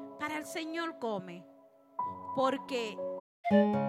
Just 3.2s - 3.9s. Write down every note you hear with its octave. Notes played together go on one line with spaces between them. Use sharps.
F5
G#3 D5
C#3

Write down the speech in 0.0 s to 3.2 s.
para el Señor come porque